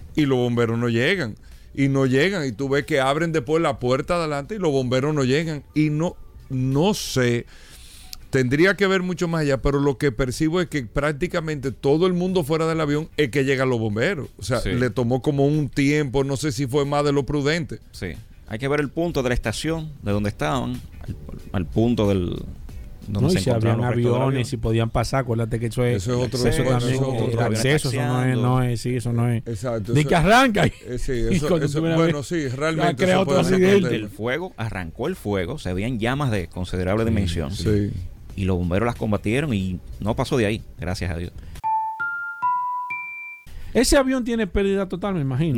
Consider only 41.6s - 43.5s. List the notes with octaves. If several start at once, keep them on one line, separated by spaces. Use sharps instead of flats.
A5
F6
B5
D7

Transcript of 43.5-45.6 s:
Ese avión tiene pérdida total, me imagino.